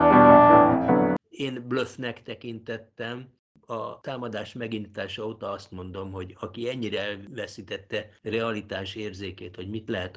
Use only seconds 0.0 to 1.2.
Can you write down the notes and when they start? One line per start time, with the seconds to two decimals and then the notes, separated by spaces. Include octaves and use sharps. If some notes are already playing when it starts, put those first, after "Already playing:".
Already playing: E2 D4
0.11 B2 G3
0.30 A#1
0.50 A2 E3
0.69 F2
0.88 D3 F#3 B3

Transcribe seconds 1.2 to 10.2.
Én bluffnek tekintettem, a támadás megindítása óta azt mondom, hogy aki ennyire elveszítette realitás érzékét, hogy mit lehet